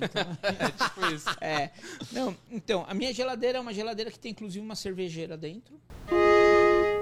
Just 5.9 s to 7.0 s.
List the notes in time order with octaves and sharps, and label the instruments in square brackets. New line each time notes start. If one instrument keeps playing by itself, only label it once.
[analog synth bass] F4 [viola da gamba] G#4 [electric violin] D#5